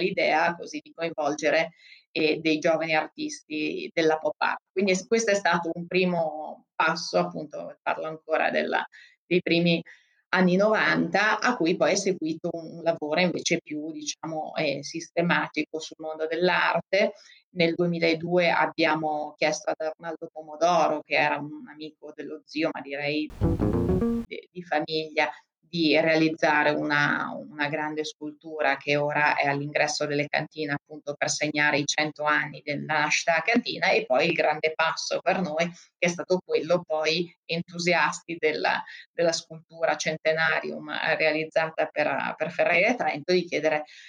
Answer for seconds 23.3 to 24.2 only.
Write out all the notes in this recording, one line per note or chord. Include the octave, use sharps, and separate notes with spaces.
D1 G#1 F#2 E3
A#1 G#2
F2 A#2
D#1 F2 F#3
A#3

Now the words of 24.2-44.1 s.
de, di famiglia, di realizzare una, una, grande scultura che ora è all'ingresso delle cantine appunto per segnare i 100 anni della nascita della cantina e poi il grande passo per noi che è stato quello poi entusiasti della, della scultura centenarium realizzata per, per Ferreira Trento di chiedere